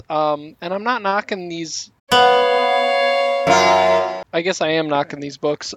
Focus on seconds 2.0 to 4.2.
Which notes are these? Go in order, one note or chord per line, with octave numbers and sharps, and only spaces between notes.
B3 C#5 F5
F#2 F4